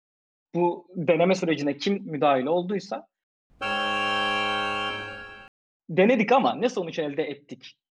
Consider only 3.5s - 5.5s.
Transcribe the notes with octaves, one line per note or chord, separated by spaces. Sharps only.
G#2 C#5 G5 E6 F6 G6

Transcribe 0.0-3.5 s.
bu deneme sürecine kim müdahil olduysa